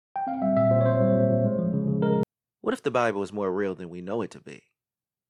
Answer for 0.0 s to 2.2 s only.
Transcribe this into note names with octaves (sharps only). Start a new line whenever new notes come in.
G5
C4 F5
G3 E5
A#2 E5
A#2 C5
C#5
C4 C5
G3
A#2
A#2
G#3
F3
C#3
C#3
G#3 A#4